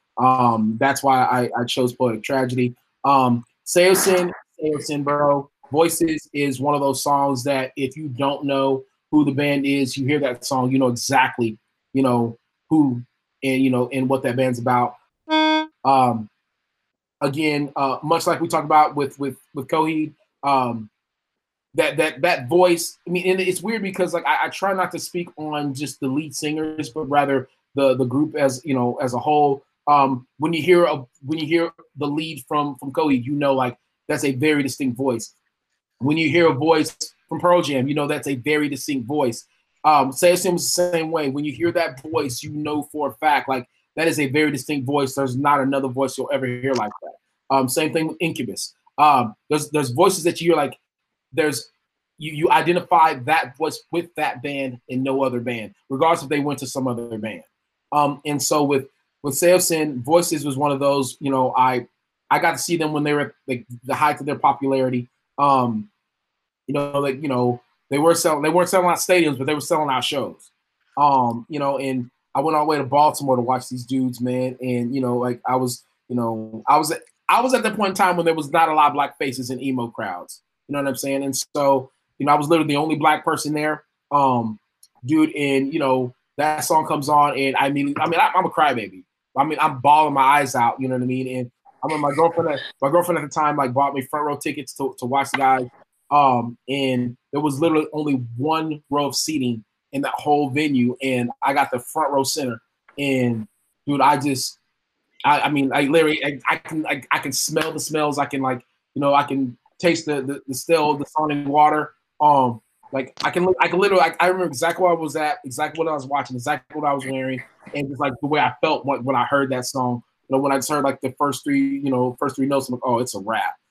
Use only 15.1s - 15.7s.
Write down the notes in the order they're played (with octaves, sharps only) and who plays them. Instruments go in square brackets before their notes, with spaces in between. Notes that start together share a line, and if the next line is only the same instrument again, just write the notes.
[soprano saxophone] D#4